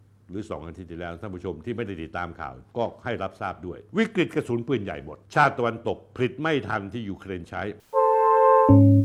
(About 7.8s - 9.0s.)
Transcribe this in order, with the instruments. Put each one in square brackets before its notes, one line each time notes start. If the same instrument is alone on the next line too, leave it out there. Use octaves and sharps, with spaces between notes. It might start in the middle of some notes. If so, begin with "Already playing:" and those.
[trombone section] A4 C5
[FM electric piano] G#2 C#4